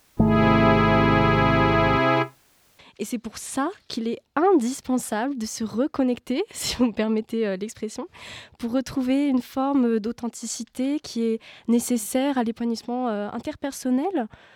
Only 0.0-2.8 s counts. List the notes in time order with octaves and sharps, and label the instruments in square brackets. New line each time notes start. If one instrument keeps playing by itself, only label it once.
[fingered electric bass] G#1 D#3 A3 [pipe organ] C3 E4 G#4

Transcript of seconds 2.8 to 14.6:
et c'est pour ça qu'il est indispensable de se reconnecter, si vous me permettez l'expression, pour retrouver une forme d'authenticité qui est nécessaire à l'épanouissement interpersonnel.